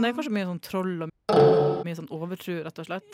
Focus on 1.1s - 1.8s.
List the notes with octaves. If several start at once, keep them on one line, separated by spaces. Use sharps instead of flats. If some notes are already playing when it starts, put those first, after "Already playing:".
D3 F3 F#3 G#3